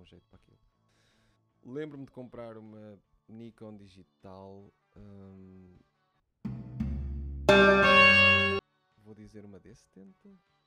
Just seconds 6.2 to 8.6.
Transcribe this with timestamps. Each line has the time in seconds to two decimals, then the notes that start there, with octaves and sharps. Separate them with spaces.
6.45 B1
6.80 C#2
7.49 G3
7.82 F#2 C#5